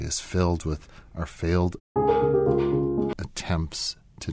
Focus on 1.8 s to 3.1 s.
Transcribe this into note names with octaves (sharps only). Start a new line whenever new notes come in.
C#2 G#4
A#4
C#3 G#4
G4
C#2 F4
C#3
G#3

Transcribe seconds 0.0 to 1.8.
is filled with our failed